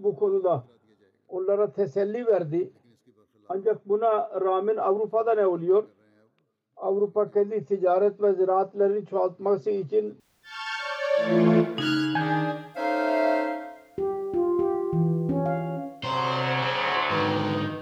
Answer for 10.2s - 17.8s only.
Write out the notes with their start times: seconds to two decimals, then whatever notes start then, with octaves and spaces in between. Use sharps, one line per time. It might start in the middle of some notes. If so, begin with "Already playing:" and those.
10.41 A5 C#6 F6 G6 A6
10.77 C#5 D5
11.14 E3 A3 F4
11.78 C#3 D#4 F6 F#6 G#6
12.15 D#3 D4 G#4 G#5 G6
12.76 A3 C#4 D#4 C5 E5 F5
13.98 G4
14.34 F4
14.59 G4
14.93 E3
15.29 C#4
15.46 F5
16.04 D2 C3 F#3 C5 A#5
16.62 F#4 G#4
17.11 G#2 D3 D#3 B4